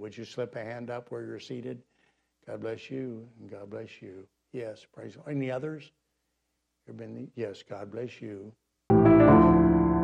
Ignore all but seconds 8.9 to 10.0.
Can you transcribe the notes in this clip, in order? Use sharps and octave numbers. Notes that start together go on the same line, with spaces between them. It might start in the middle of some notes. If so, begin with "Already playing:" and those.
Already playing: A#1 A2 E3 G4
E4
D4
D2 D3 F3 E4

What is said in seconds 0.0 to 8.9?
Would you slip a hand up where you're seated? God bless you and God bless you. Yes, praise. Any others? There been yes, God bless you.